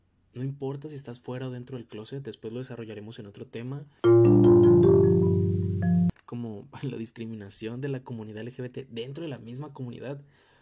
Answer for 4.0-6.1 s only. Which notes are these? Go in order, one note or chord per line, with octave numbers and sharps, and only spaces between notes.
A#2 F4
G3 D4
G2 F4
D3 F3 F4
G2 G4
F3
G2
G3
G2
F3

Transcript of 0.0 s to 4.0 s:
no importa si estás fuera o dentro del closet, después lo desarrollaremos en otro tema,